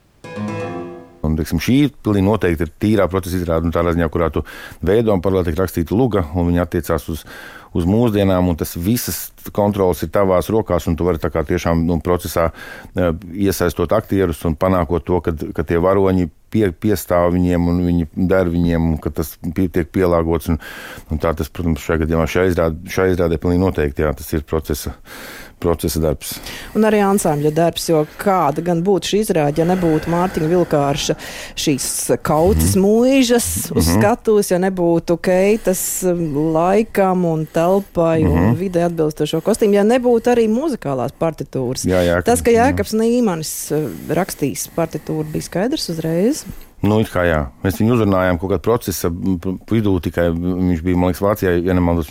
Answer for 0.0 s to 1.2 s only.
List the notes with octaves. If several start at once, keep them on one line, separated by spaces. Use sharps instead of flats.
E3
G#2
E3
F2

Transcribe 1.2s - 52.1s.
Un, teiksim, šī pilnīgi noteikti ir tīrā procesa izrāde, nu, tādā ziņā, kurā tu veido un paralēli tiek rakstīta luga, un viņa attiecās uz uz mūsdienām, un tas visas kontrols ir tavās rokās, un tu vari tiešām nu, procesā eh, iesaistot aktierus un panākot to, ka, ka tie varoņi pie, piestāv viņiem un viņi der viņiem, ka tas pie, tiek pielāgots. Un, un tā tas, protams, šajā gadījumā šai izrādē, šai izrādē pilnīgi noteikti, jā, tas ir procesa procesa darbs. Un arī ansambļa darbs, jo kāda gan būtu šī izrāde, ja nebūtu Mārtiņa Vilkārša šīs kautas mm. mūžas uz mm -hmm. skatuves, ja nebūtu keitas laikam un telpai mm -hmm. un mhm. vidē atbilstošo kostīmu, ja nebūtu arī muzikālās partitūras. Jā, jā, Tas, ka Jēkabs Nīmanis eh, rakstīs partitūru, bija skaidrs uzreiz. Nu, kā jā. Mēs viņu uzrunājām kaut kādā procesa vidū, tikai viņš bija, man liekas, Vācijā, ja nemaldos,